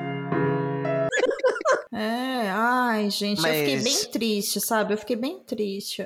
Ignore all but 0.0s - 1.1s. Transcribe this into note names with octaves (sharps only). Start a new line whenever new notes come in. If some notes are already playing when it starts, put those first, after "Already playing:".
Already playing: C#3 F3 F5
C#3 E3
E5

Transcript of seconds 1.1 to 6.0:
É, ai, gente, eu fiquei Mas- bem triste, sabe? Eu fiquei bem triste.